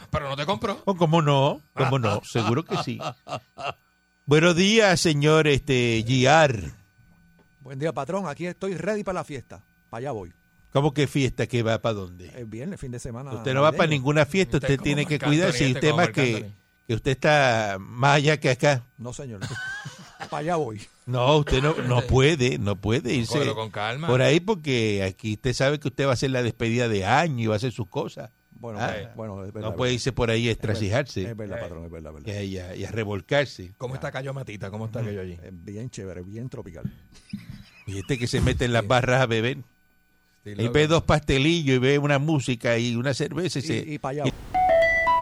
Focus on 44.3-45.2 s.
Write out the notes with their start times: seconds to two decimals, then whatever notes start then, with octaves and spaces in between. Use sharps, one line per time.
44.54 F#5
44.69 E5
44.82 B6
45.07 B5